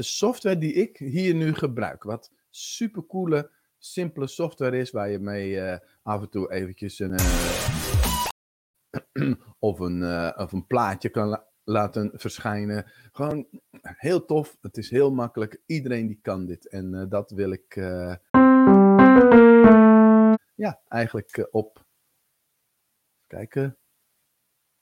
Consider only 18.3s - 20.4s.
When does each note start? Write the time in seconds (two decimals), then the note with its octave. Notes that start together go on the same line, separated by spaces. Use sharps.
18.34 C4
18.67 G3
18.99 C4
19.16 B3
19.32 A#3
19.64 A3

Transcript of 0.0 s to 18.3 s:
de software die ik hier nu gebruik. Wat supercoole, simpele software is waar je mee uh, af en toe eventjes een... of, een, of een plaatje kan laten verschijnen. Gewoon heel tof. Het is heel makkelijk. Iedereen die kan dit. En uh, dat wil ik uh,